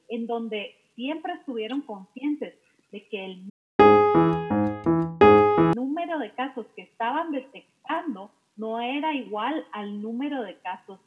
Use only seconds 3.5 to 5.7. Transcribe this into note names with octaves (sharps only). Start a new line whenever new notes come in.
G#2 G#4
E3
G#2
E3
G#2 G#4
E3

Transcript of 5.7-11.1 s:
número de casos que estaban detectando no era igual al número de casos